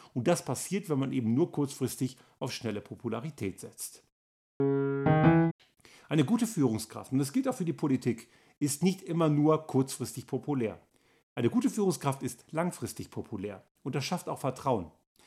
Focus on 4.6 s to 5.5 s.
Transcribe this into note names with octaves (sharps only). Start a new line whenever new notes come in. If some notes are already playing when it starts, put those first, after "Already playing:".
Already playing: C#3
D#3
E3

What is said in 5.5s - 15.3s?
Eine gute Führungskraft, und das gilt auch für die Politik, ist nicht immer nur kurzfristig populär. Eine gute Führungskraft ist langfristig populär und das schafft auch Vertrauen.